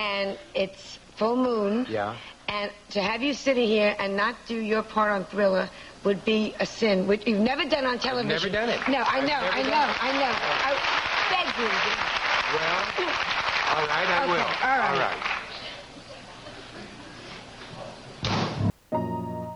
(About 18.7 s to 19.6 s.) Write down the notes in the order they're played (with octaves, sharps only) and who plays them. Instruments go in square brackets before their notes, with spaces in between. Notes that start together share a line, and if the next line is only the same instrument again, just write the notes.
[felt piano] F#2 A#2 F3 [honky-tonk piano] D#5 A#5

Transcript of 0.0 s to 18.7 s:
And it's full moon. Yeah. And to have you sitting here and not do your part on Thriller would be a sin, which you've never done on television. never done it. No, I I've know, I know, it. I know. I beg you. Well, all right, I Okay, will. all right. All right.